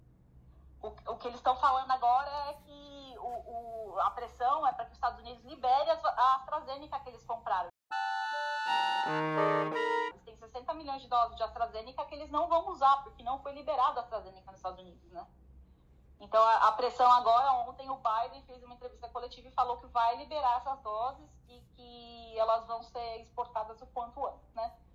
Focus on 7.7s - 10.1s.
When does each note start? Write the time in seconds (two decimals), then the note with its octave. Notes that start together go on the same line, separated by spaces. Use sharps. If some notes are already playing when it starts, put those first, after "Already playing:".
7.91 G5 A5 E6 F#6
8.33 D5
8.68 G5 A#5
9.08 D#3
9.37 G#4 A4 D5 D#5
9.75 A4 A#4 A#5 B5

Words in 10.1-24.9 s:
Eles têm 60 milhões de doses de AstraZeneca que eles não vão usar, porque não foi liberado a AstraZeneca nos Estados Unidos, né? Então, a, a pressão agora, ontem o Biden fez uma entrevista coletiva e falou que vai liberar essas doses e que elas vão ser exportadas o quanto antes, né?